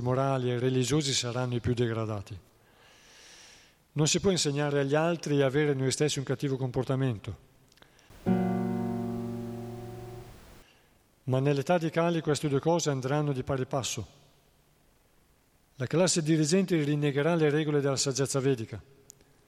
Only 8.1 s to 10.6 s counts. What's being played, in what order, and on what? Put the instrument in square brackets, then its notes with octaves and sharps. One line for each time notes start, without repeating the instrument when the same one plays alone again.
[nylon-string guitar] A#2 F#3 A#3